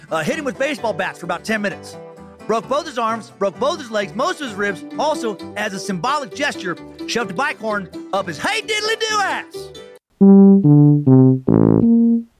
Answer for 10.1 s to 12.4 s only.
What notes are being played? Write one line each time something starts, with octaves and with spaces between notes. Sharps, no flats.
G3
D3
C3
A1
A#3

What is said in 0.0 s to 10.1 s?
hit him with baseball bats for about 10 minutes. Broke both his arms, broke both his legs, most of his ribs, also, as a symbolic gesture, shoved a bike horn up his hey diddly do